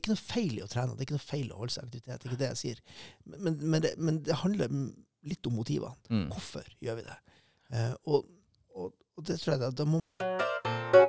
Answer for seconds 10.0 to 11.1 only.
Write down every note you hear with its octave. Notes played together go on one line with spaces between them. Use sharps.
F#3
A#4 C5 D5 E5
A#2 C4 A4
C#3 F#3 C#4 F#4